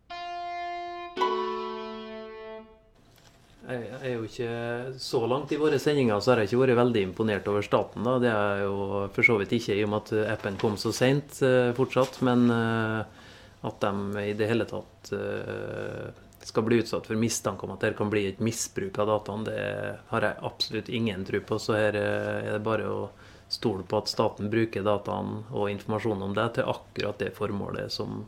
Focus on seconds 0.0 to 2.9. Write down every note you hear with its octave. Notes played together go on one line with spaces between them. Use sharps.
F4
A3 F#4 B5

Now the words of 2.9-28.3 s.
Jeg er jo ikke Så langt i våre sendinger så har jeg ikke vært veldig imponert over staten. da, Det er jo for så vidt ikke, i og med at appen kom så seint fortsatt. Men at de i det hele tatt skal bli utsatt for mistanke om at det kan bli et misbruk av dataene, det har jeg absolutt ingen tro på. Så her er det bare å stole på at staten bruker dataene og informasjonen om det til akkurat det formålet som